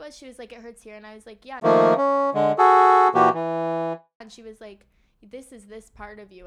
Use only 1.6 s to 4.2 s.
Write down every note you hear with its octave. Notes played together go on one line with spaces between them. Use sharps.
D#3 F3 A3 A#3
C#4
D3 G#3
F#4 G#4 A4
A#2 E3 A#3 F#4 G4
E3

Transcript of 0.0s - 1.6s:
was. She was like, it hurts here. And I was like, yeah.